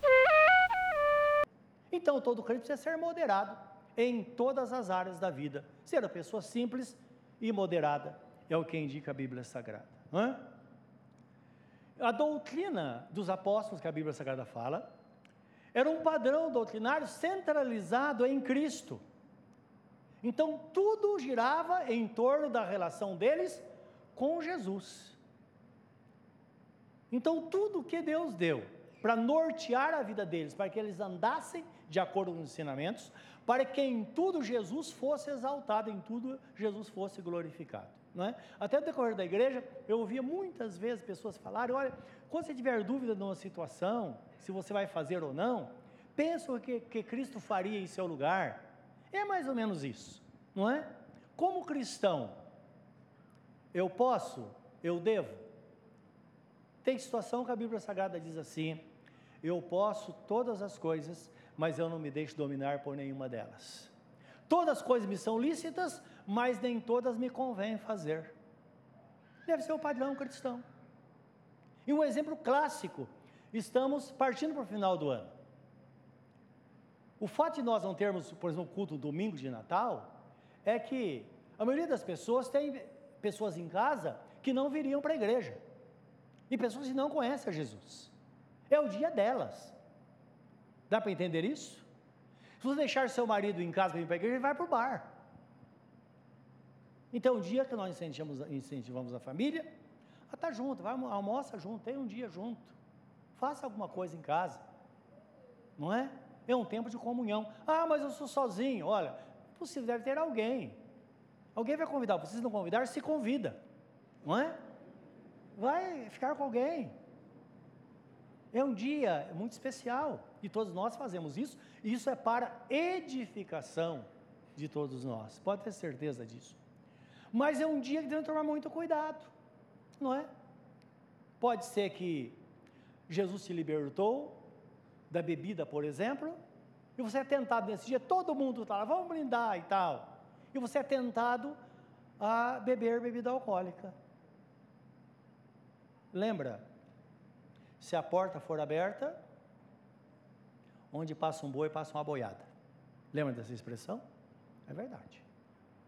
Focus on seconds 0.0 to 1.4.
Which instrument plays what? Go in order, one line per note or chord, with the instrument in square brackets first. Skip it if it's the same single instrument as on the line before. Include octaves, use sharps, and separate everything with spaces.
[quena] D5
C5
F#5
D#5
F#5
A#5
F#5
D#5
D5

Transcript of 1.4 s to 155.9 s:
Então todo crente precisa ser moderado em todas as áreas da vida. Ser a pessoa simples e moderada é o que indica a Bíblia Sagrada. Hã? A doutrina dos apóstolos que a Bíblia Sagrada fala era um padrão doutrinário centralizado em Cristo. Então tudo girava em torno da relação deles com Jesus. Então tudo que Deus deu para nortear a vida deles, para que eles andassem de acordo com os ensinamentos, para que em tudo Jesus fosse exaltado, em tudo Jesus fosse glorificado. Não é? Até no decorrer da igreja, eu ouvia muitas vezes pessoas falarem: olha, quando você tiver dúvida numa situação, se você vai fazer ou não, pensa o que, que Cristo faria em seu lugar. É mais ou menos isso, não é? Como cristão, eu posso, eu devo. Tem situação que a Bíblia Sagrada diz assim: eu posso todas as coisas, mas eu não me deixo dominar por nenhuma delas. Todas as coisas me são lícitas, mas nem todas me convém fazer. Deve ser o padrão cristão. E um exemplo clássico: estamos partindo para o final do ano. O fato de nós não termos, por exemplo, culto domingo de Natal, é que a maioria das pessoas tem pessoas em casa que não viriam para a igreja. E pessoas que não conhecem a Jesus. É o dia delas. Dá para entender isso? Se você deixar seu marido em casa para ir para a igreja, ele vai para o bar. Então, o dia que nós incentivamos, incentivamos a família, Está junto, vai almoça junto, tem um dia junto. Faça alguma coisa em casa. Não é? É um tempo de comunhão. Ah, mas eu sou sozinho. Olha, possível deve ter alguém. Alguém vai convidar. Precisa não convidar, se convida. Não é? Vai ficar com alguém. É um dia muito especial e todos nós fazemos isso, e isso é para edificação de todos nós, pode ter certeza disso. Mas é um dia que que tomar muito cuidado, não é? Pode ser que Jesus te libertou da bebida, por exemplo, e você é tentado nesse dia, todo mundo está lá, vamos brindar e tal, e você é tentado a beber bebida alcoólica. Lembra, se a porta for aberta, onde passa um boi, passa uma boiada. Lembra dessa expressão? É verdade.